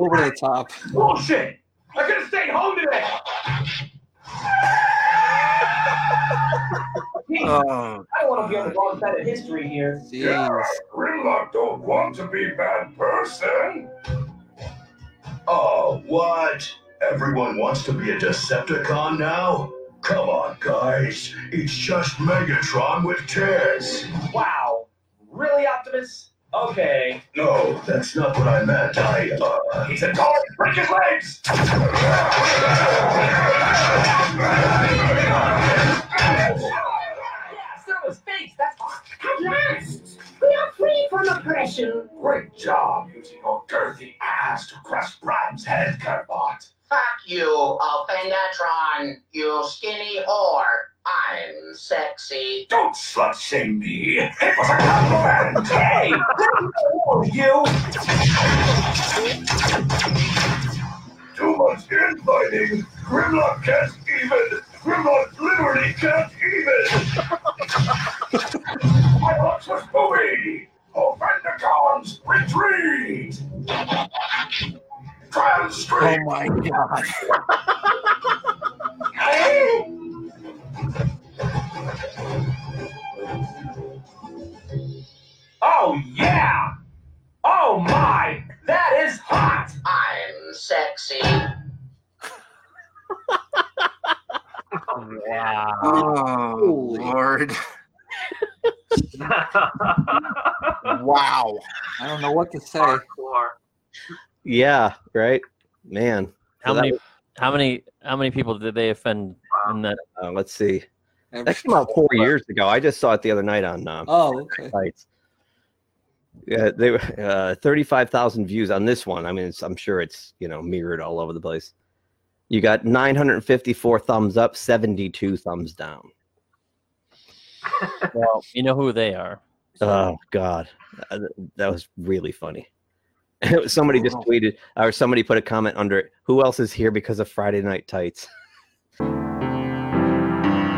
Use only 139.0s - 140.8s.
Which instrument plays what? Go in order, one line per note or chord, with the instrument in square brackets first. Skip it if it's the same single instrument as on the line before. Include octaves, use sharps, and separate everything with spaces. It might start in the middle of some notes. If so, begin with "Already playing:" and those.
Already playing: [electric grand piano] E2 D3 A3 C4 E4
[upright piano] C3
[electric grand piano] F2 E3 G3 C4 E4
[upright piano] G2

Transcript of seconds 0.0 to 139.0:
Over the top. Bullshit. I could have stayed home today. Oh, I don't want to be on the wrong side of history here. Jeez. Grimlock don't want to be a bad person. Oh, what? Everyone wants to be a Decepticon now? Come on, guys. It's just Megatron with tears. Wow. Really, Optimus? Okay. No, that's not what I meant. I, uh... He's a dog! Break his legs! His face, that's all. At last, we are free from oppression. Great job using your girthy ass to crush Brian's head, Curvebot. Fuck you, Offendertron, you skinny whore. I'm sexy. Don't slut shame me. It was a compliment. hey, you. Too much infighting. Grimlock can't even. Grimlock literally can't even. My box was movie. Ophenatons, retreat. Transstream. Oh my god. Oh yeah! Oh my! That is hot! I'm sexy. Wow. Oh Lord. wow. I don't know what to say. Hardcore. Yeah, right, man. How So many? was- How many? How many people did they offend in that? uh, let's see. Every- That came out four years ago. I just saw it the other night on uh, Oh, okay. sites. Yeah, they were uh, thirty-five thousand views on this one. I mean, it's, I'm sure it's you know mirrored all over the place. You got nine hundred fifty-four thumbs up, seventy-two thumbs down. Well, you know who they are. Oh God, Uh, that was really funny. somebody just tweeted, or somebody put a comment under it. Who else is here because of Friday Night Tights?